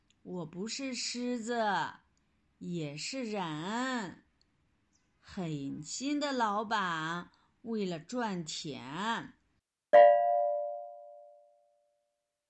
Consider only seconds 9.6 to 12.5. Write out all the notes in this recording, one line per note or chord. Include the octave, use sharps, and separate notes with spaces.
D5 F5 B5